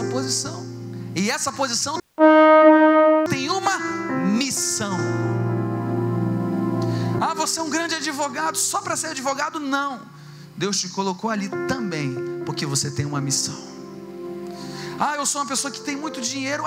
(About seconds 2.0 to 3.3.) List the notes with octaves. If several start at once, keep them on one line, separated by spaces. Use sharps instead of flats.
D#4
D#4